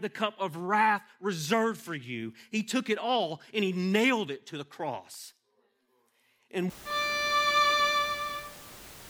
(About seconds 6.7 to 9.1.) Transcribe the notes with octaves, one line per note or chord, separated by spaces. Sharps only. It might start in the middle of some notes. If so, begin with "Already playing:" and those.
D5 D6